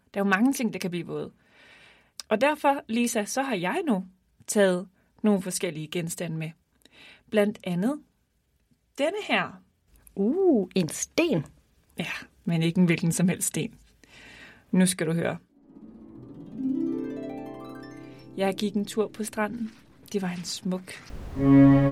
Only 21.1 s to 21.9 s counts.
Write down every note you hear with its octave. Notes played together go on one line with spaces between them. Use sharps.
C#3 C#4